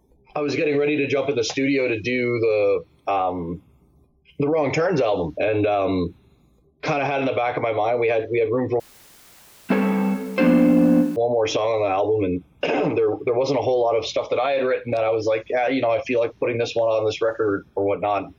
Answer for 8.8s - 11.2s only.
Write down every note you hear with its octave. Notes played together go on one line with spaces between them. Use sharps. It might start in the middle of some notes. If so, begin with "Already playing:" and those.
G3 C4 A4 B4 C#5
F3 A#3 B3 D4 F#4 C5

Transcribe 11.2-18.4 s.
one more song on the album, and there there wasn't a whole lot of stuff that I had written that I was like, yeah, you know, I feel like putting this one on this record or whatnot.